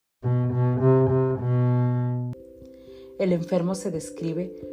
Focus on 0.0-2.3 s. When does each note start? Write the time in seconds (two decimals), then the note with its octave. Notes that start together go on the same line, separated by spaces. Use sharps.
0.23 B2
0.53 B2
0.81 C3
1.10 C3
1.39 B2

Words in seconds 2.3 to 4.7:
el enfermo se describe